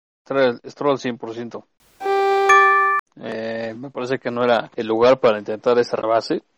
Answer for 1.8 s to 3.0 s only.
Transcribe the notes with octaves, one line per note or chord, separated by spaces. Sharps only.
G4
D6 A6 D7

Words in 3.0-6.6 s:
Eh, me parece que no era el lugar para intentar ese rebase.